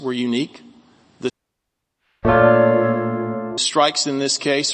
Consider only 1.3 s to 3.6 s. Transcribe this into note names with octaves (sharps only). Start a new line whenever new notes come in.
A#2 A3 D4 F4 A4 C#5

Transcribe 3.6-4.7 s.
strikes in this case